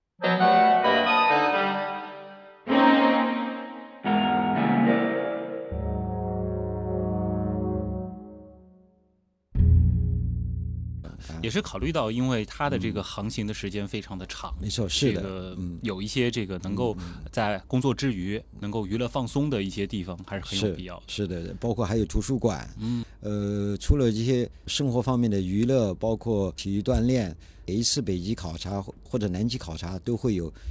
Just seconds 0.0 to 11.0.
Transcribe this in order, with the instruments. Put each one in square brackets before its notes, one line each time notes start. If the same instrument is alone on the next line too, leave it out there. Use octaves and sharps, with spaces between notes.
[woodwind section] B2 F3 F#3
B2 G3 A3 F#5
G2 C3 A#3 A#4 D#5 B5
A5 D#6
D3 D#4
G3
[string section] A#3 C4 C#4 D#4
[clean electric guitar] E2 G#2 G#3 F#4 A#4 A#5
C#3 E3 G3 A#3 E4 G#5
E4 A#4 C5 D5
[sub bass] D2 [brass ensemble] G#2 F#3
[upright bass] A#1 E2